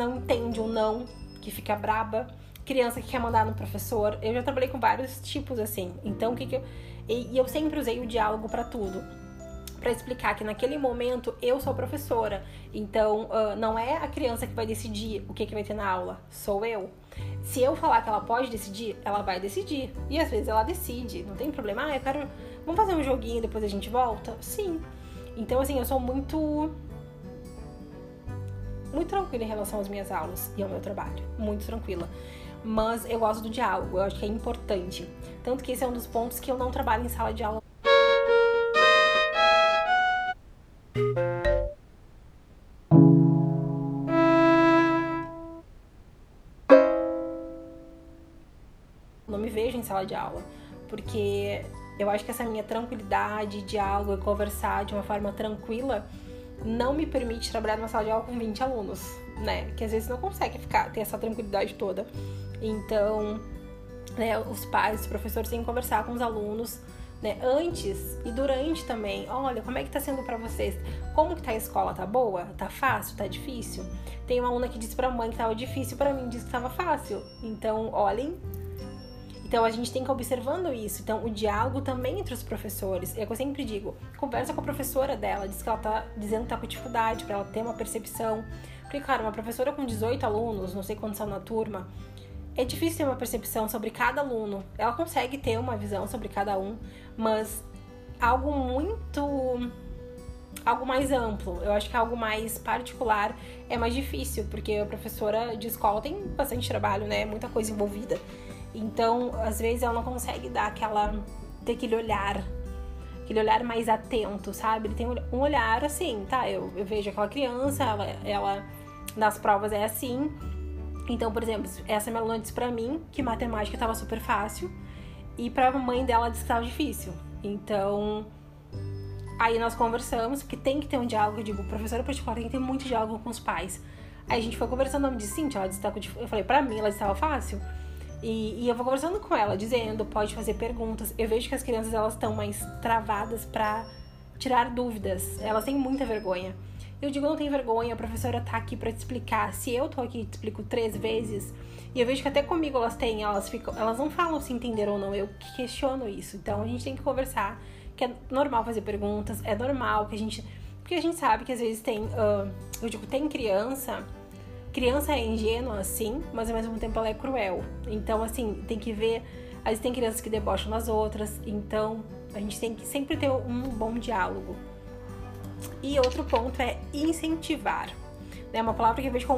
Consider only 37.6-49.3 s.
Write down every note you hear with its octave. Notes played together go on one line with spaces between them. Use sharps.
A#4 C#5
A#4
C5 D#5
E5 G#5
F#5
B2 G#4
F3 C5
G1 D5
C#3 E3
E4
C#4 E4 C5 C#5 D#5